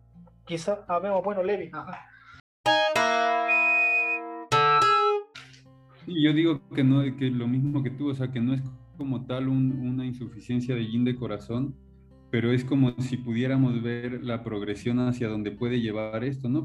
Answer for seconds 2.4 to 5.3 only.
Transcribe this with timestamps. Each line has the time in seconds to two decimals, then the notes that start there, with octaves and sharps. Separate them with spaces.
2.66 D#4 G#5
2.96 A#3 E4 F#6
3.48 D#7
4.52 D3 E6
4.82 G#4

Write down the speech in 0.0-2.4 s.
Quizá, ah, veo, bueno, Levi.